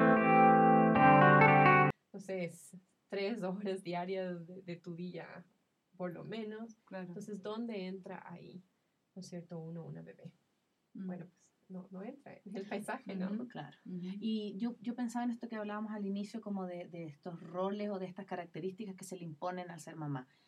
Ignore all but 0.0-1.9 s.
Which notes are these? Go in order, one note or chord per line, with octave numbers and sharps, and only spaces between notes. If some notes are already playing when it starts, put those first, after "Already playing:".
Already playing: E3 A3 C4
G4
D3 G3 C4 G4
F#4
A4
G4
F#4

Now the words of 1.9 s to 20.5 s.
no sé, es tres horas diarias de, de tu día, por lo menos. Claro. Entonces, ¿dónde entra ahí, ¿no es cierto?, uno, una bebé. Mm. Bueno, pues no, no entra en el paisaje, ¿no? Claro. Y yo, yo pensaba en esto que hablábamos al inicio, como de, de estos roles o de estas características que se le imponen al ser mamá.